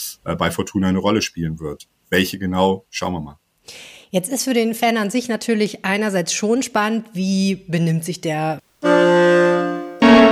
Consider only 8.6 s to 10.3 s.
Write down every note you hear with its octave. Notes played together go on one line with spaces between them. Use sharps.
F3 D4
A3 A#3 C#4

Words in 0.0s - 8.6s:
äh, bei Fortuna eine Rolle spielen wird. Welche genau, schauen wir mal. Jetzt ist für den Fan an sich natürlich einerseits schon spannend, wie benimmt sich der